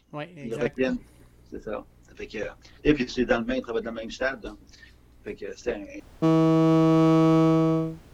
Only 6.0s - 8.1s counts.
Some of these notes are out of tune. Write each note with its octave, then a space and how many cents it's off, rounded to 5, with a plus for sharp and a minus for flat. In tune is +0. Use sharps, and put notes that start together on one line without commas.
E3 -40